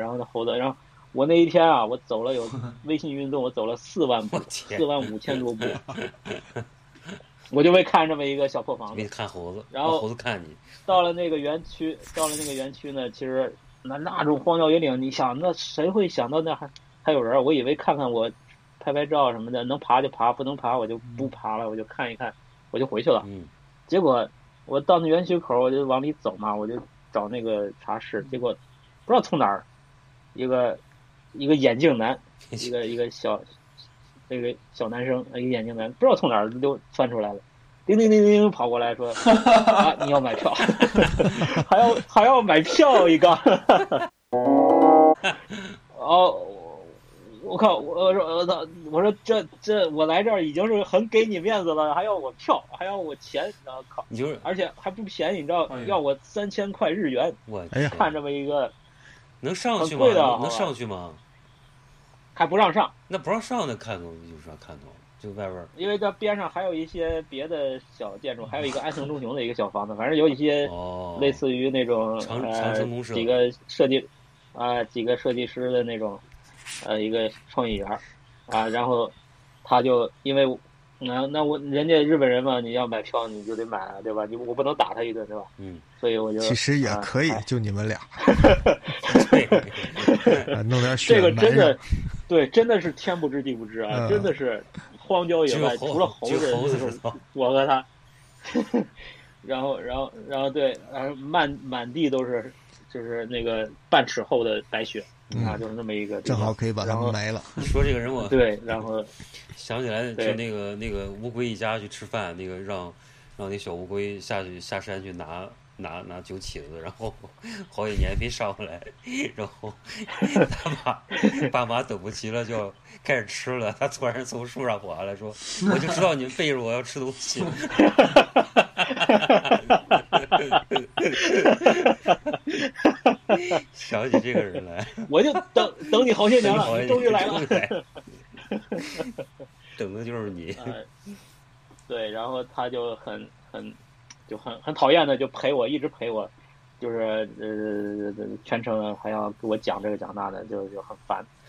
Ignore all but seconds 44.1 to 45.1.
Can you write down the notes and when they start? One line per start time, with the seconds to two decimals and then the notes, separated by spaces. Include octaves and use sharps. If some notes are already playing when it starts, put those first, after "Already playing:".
44.33 B2
44.45 C#3
44.57 D#3
44.69 E3
44.82 D#3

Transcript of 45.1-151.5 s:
哦，我靠！我说我操！我说这这我来这儿已经是很给你面子了，还要我票，还要我钱，你知道靠！你就是而且还不便宜，你知道要我三千块日元。我看这么一个能上去吗？能上去吗？还不让上？那不让上的看头有啥看头？就外边，因为它边上还有一些别的小建筑，还有一个 安藤忠雄的一个小房子，反正有一些类似于那种呃几个设计啊几个设计师的那种呃一个创意园啊，然后他就因为那那我人家日本人嘛，你要买票你就得买啊，对吧？你我不能打他一顿，对吧？嗯，所以我就其实也可以，就你们俩，弄点这个真的对，真的是天不知地不知啊，真的是。荒郊野外，除了猴子，我和他，然后，然后，然后，对，然后，满满地都是，就是那个半尺厚的白雪啊，就是那么一个，正好可以把他们埋了。你说这个人我对，然后想起来就那个那个乌龟一家去吃饭，那个让让那小乌龟下去下山去拿。拿拿酒起子，然后好几年没上来，然后他爸爸妈等不及了，就开始吃了。他突然从树上滑下来，说：“我就知道你们背着我要吃东西。”想起这个人来，我就等等你好些年了，终于来了，等的就是你。对，然后他就很很。就很很讨厌的，就陪我，一直陪我，就是呃全程还要给我讲这个讲那的，就就很烦。